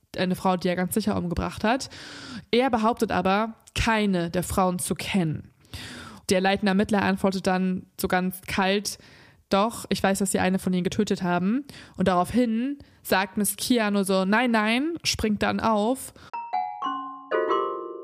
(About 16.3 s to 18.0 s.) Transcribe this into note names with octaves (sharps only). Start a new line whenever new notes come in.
A#5
F#5 G#5
C#4 C6 C#6
F4 F#4 G#4 A4 C5 D#5
E4 F4 G4 A#4 C6 D6